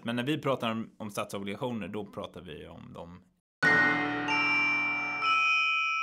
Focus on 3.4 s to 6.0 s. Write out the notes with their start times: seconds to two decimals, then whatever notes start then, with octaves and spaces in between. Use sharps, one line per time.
3.63 B1 E2 D3 F#6 A#6 C7
4.28 A5 E6 D7 F7
5.22 E6 D#7 F#7